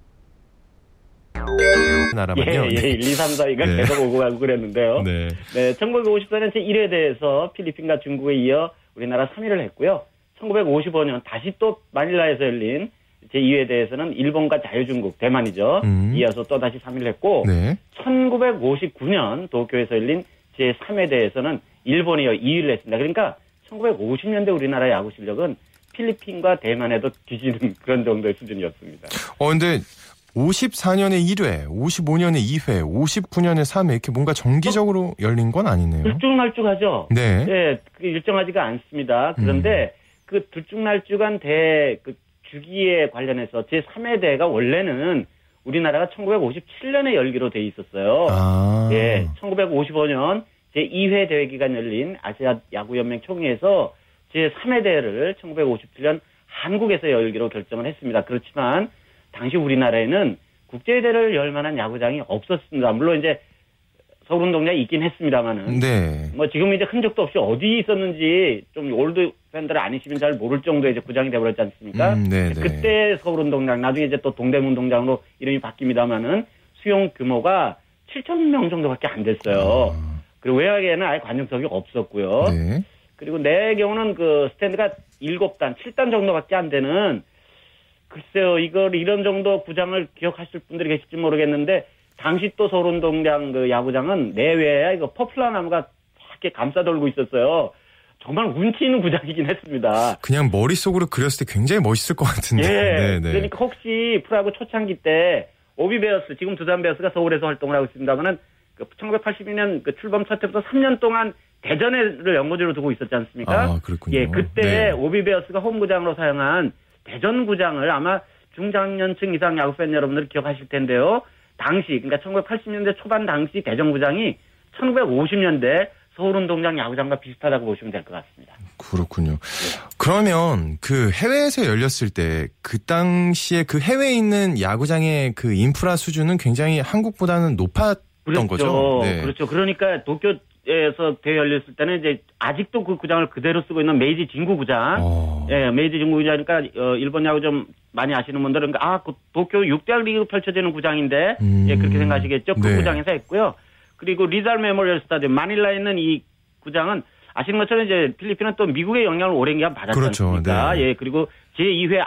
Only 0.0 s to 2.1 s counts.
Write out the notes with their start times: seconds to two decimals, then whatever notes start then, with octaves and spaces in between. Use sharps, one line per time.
1.35 A#1 C#3
1.47 G4
1.59 A#4 D5 G6 C7 C#7
1.73 G3 A#3 D#4 C#6 G6 G#6
1.87 D2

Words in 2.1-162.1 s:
나라만요? 예, 예, 네. 1, 2, 3, 4위가 네. 계속 오고 가고 그랬는데요. 네. 네, 1954년 제 1회 대회에서 필리핀과 중국에 이어 우리나라 3위를 했고요. 1955년 다시 또 마닐라에서 열린 제2회 대회에서는 일본과 자유중국, 대만이죠. 음. 이어서 또 다시 3위를 했고, 네. 1959년 도쿄에서 열린 제3회 대회에서는 일본이 이어 2위를 했습니다. 그러니까 1950년대 우리나라 야구 실력은 필리핀과 대만에도 뒤지는 그런 정도의 수준이었습니다. 어, 근데 54년에 1회, 55년에 2회, 59년에 3회 이렇게 뭔가 정기적으로 열린 건 아니네요. 들쭉날쭉하죠? 네. 네, 그게 일정하지가 않습니다. 그런데 그 들쭉날쭉한 대, 그 주기에 관련해서 제 3회 대회가 원래는 우리나라가 1957년에 열기로 돼 있었어요. 아. 예, 1955년 제2회 대회 기간 열린 아시아 야구연맹 총회에서 제3회 대회를 1957년 한국에서 열기로 결정을 했습니다. 그렇지만 당시 우리나라에는 국제대회를 열 만한 야구장이 없었습니다. 물론 이제 서울운동장이 있긴 했습니다만은 네. 뭐 지금 이제 흔적도 없이 어디 있었는지 좀 올드 팬들 아니시면 잘 모를 정도의 이제 구장이 돼버렸지 않습니까? 음, 네, 네. 그때 서울운동장 나중에 이제 또 동대문운동장으로 이름이 바뀝니다만은 수용 규모가 7천 명 정도밖에 안 됐어요. 아. 그리고 외야에는 아예 관중석이 없었고요. 네. 그리고 내야 경우는 그 스탠드가 7단, 7단 정도밖에 안 되는 글쎄요, 이걸 이런 정도 구장을 기억하실 분들이 계실지 모르겠는데 당시 또 서울운동장 그 야구장은 내외에 이거 포플러 나무가 이렇게 감싸 돌고 있었어요. 정말 운치 있는 구장이긴 했습니다. 그냥 머릿속으로 그렸을 때 굉장히 멋있을 것 같은데. 예. 네, 네. 그러니까 혹시 프로야구 초창기 때 오비 베어스 지금 두산 베어스가 서울에서 활동을 하고 있습니다만은 그 1982년 그 출범 첫 해부터 3년 동안 대전을 연고지로 두고 있었지 않습니까? 아, 그렇군요. 예, 그때 네. 오비베어스가 홈구장으로 사용한 대전구장을 아마 중장년층 이상 야구팬 여러분들 기억하실 텐데요. 당시 그러니까 1980년대 초반 당시 대전구장이 1950년대 서울운동장 야구장과 비슷하다고 보시면 될것 같습니다. 그렇군요. 그러면 그 해외에서 열렸을 때그 당시에 그 해외에 있는 야구장의 그 인프라 수준은 굉장히 한국보다는 높았 던 거죠. 네. 그렇죠. 그러니까 도쿄에서 대회 열렸을 때는 이제 아직도 그 구장을 그대로 쓰고 있는 메이지 진구 구장. 어. 예, 메이지 진구 구장이니까 어, 일본 야구 좀 많이 아시는 분들은 아, 그 도쿄 6대학 리그 펼쳐지는 구장인데 음. 예, 그렇게 생각하시겠죠. 그 네. 구장에서 했고요. 그리고 리잘 메모리얼 스타디움 마닐라에 있는 이 구장은 아시는 것처럼 이제 필리핀은 또 미국의 영향을 오랜 기간 받았지 그렇죠. 않습니까? 네. 예, 그리고 제2회